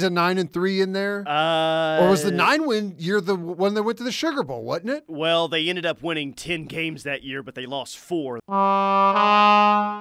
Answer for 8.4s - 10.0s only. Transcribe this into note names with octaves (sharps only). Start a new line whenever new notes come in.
G3
G#3